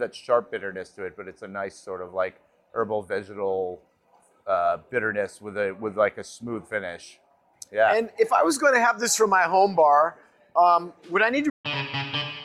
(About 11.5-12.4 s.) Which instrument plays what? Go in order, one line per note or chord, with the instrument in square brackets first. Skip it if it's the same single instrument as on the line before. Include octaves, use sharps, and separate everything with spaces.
[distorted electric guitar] D3
C#3
C#3
D3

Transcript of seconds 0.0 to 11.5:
that sharp bitterness to it, but it's a nice sort of like herbal vegetal uh, bitterness with a with like a smooth finish. Yeah. And if I was going to have this for my home bar, um, would I need to